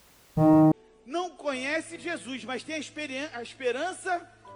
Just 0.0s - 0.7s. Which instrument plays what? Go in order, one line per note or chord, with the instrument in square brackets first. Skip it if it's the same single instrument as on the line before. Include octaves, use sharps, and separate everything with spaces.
[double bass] D#3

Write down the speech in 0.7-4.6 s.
não conhece Jesus, mas tem a, a esperança